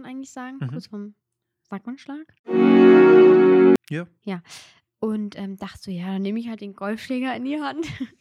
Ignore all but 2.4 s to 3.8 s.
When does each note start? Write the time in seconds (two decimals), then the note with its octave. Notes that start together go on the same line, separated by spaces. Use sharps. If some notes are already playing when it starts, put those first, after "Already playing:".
2.50 D#3 F#3 A#3 C#4 F#4
3.24 F#3 A#3 C#4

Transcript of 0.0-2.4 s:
eigentlich sagen. Mhm. Kurz vorm, sagt man Schlag?